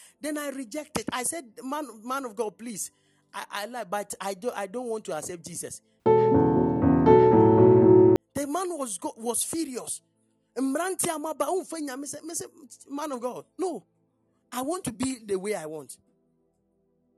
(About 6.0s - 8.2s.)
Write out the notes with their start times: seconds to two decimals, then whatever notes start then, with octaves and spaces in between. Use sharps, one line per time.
6.06 E1 A4
6.31 E2 C#3
6.56 E1
6.82 E2 C#3
7.06 B1 A4
7.31 A2 F#3
7.58 B1
7.82 A2 F#3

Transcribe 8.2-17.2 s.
The man was was furious. Um, Sɛ, Man of God, no. I want to be the way I want.